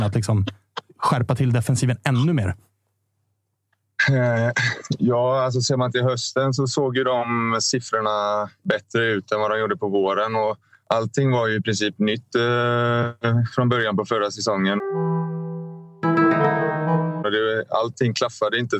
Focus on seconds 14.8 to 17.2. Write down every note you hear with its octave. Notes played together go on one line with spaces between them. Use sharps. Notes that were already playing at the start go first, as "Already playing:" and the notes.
Already playing: G4
E3
E3 E4
D#3 E4
D#4
D3
D#4
D#3
E3